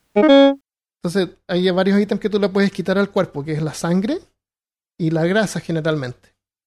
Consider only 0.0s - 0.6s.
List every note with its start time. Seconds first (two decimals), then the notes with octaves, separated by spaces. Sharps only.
0.16 G#3
0.22 D#4
0.28 C#4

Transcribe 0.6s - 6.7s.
Entonces, hay varios ítems que tú le puedes quitar al cuerpo, que es la sangre y la grasa generalmente.